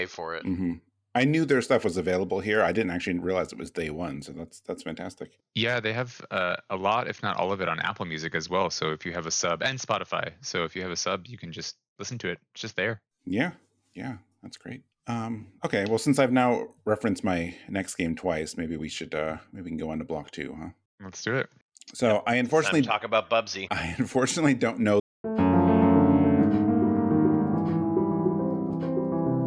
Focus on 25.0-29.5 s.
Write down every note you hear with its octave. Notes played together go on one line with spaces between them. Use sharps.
A3
F#2
F3
A3
F#2
D3
D3
A3
G#2
G#2
A#3
G3
A#3
D#3
G3
G#2
E3
E3
E3
G3
E3
G3
C4
C4
E3
C4
G3
E3
C3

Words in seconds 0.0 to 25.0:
for it. mhm. I knew their stuff was available here. I didn't actually realize it was day one. So that's that's fantastic. Yeah, they have uh, a lot, if not all of it, on Apple Music as well. So if you have a sub and Spotify, so if you have a sub, you can just listen to it. It's just there. Yeah, yeah, that's great. Um, okay, well, since I've now referenced my next game twice, maybe we should uh, maybe we can go on to block two, huh? Let's do it. So I unfortunately talk about Bubsy. I unfortunately don't know